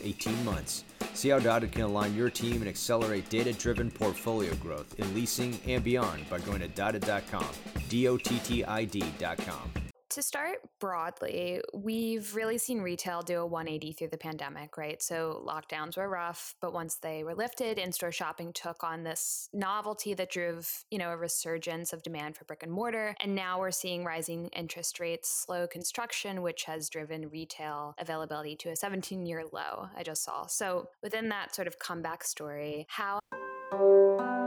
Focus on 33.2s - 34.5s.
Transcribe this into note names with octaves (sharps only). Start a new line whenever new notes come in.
C5
G3
B3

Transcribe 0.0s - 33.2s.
18 months. See how Dottid can align your team and accelerate data driven portfolio growth in leasing and beyond by going to dottid.com. D O T T I D.com. To start broadly, we've really seen retail do a 180 through the pandemic, right? So lockdowns were rough, but once they were lifted, in-store shopping took on this novelty that drove, you know, a resurgence of demand for brick and mortar. And now we're seeing rising interest rates, slow construction, which has driven retail availability to a 17-year low, I just saw. So within that sort of comeback story, how